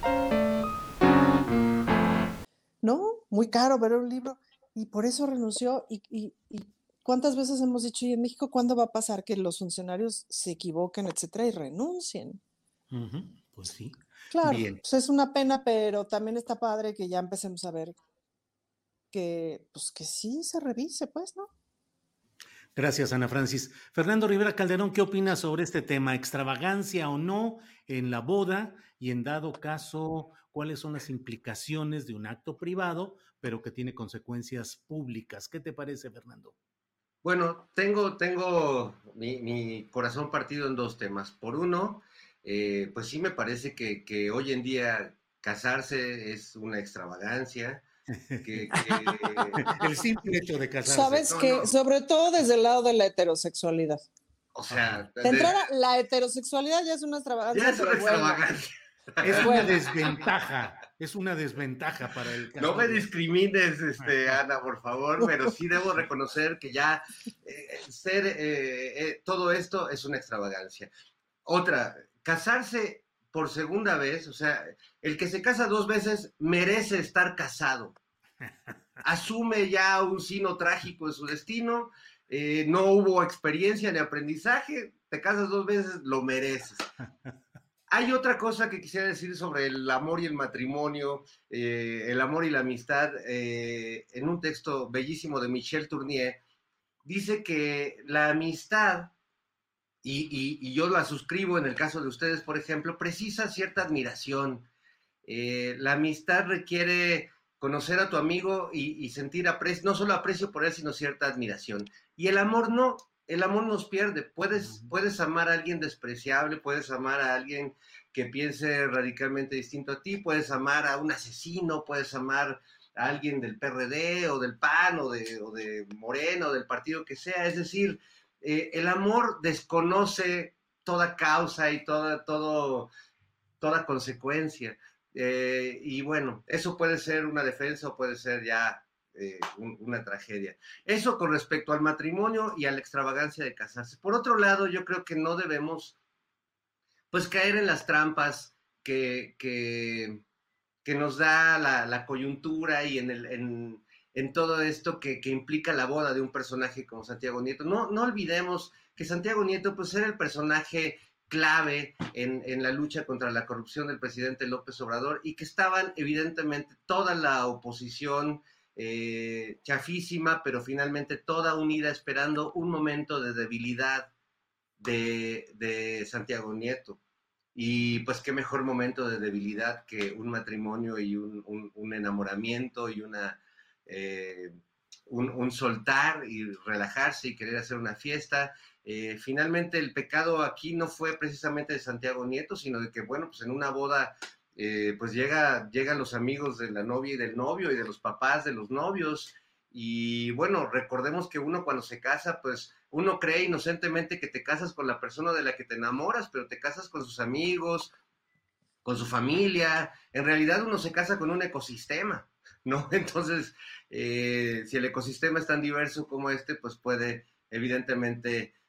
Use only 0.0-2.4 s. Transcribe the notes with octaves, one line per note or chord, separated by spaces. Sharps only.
C#4 C5 F5 A#5
A3 D5
D#6
F#2 C#3 F#3 C4 D4 F#4
A#2 A#3
G1 F2 A3 G#5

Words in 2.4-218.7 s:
No, muy caro, pero un libro. Y por eso renunció. Y, y, y cuántas veces hemos dicho, y en México, ¿cuándo va a pasar que los funcionarios se equivoquen, etcétera, y renuncien? Uh -huh. Pues sí. Claro, pues es una pena, pero también está padre que ya empecemos a ver que, pues que sí se revise, pues, ¿no? Gracias, Ana Francis. Fernando Rivera Calderón, ¿qué opinas sobre este tema? ¿Extravagancia o no en la boda? Y en dado caso, ¿cuáles son las implicaciones de un acto privado, pero que tiene consecuencias públicas? ¿Qué te parece, Fernando? Bueno, tengo, tengo mi, mi corazón partido en dos temas. Por uno, eh, pues sí me parece que, que, hoy en día casarse es una extravagancia. Que, que... el simple hecho de casarse. Sabes no, que, no. sobre todo desde el lado de la heterosexualidad. O sea, de entrada, la heterosexualidad ya es una extravagancia. Ya es una extravagancia. Es una desventaja, es una desventaja para el. No me discrimines, este, Ana, por favor, pero sí debo reconocer que ya eh, ser eh, eh, todo esto es una extravagancia. Otra, casarse por segunda vez, o sea, el que se casa dos veces merece estar casado. Asume ya un sino trágico de su destino, no hubo experiencia ni aprendizaje, te casas dos veces, lo mereces. Hay otra cosa que quisiera decir sobre el amor y el matrimonio, eh, el amor y la amistad, eh, en un texto bellísimo de Michel Tournier, dice que la amistad y, yo la suscribo en el caso de ustedes, por ejemplo, precisa cierta admiración. Eh, la amistad requiere conocer a tu amigo y, y, sentir aprecio, no solo aprecio por él, sino cierta admiración. Y el amor no, el amor nos pierde. Puedes, puedes amar a alguien despreciable, puedes amar a alguien que piense radicalmente distinto a ti, puedes amar a un asesino, puedes amar a alguien del PRD o del PAN o de, o de Moreno, o del partido que sea. Es decir, eh, el amor desconoce toda causa y toda, todo, toda consecuencia. Eh, y bueno, eso puede ser una defensa o puede ser ya eh, un, una tragedia. Eso con respecto al matrimonio y a la extravagancia de casarse. Por otro lado, yo creo que no debemos pues caer en las trampas que, que, nos da la, la, coyuntura y en el, en, en todo esto que, que, implica la boda de un personaje como Santiago Nieto. No, no olvidemos que Santiago Nieto pues era el personaje clave en, en, la lucha contra la corrupción del presidente López Obrador y que estaban evidentemente toda la oposición eh, chafísima, pero finalmente toda unida esperando un momento de debilidad de, de Santiago Nieto. Y pues qué mejor momento de debilidad que un matrimonio y un, un, un enamoramiento y una eh, un, un, soltar y relajarse y querer hacer una fiesta. Eh, finalmente el pecado aquí no fue precisamente de Santiago Nieto, sino de que, bueno, pues en una boda, eh, pues llega, llegan los amigos de la novia y del novio y de los papás de los novios. Y bueno, recordemos que uno cuando se casa, pues uno cree inocentemente que te casas con la persona de la que te enamoras, pero te casas con sus amigos, con su familia. En realidad uno se casa con un ecosistema ¿no? Entonces, eh, si el ecosistema es tan diverso como este, pues puede evidentemente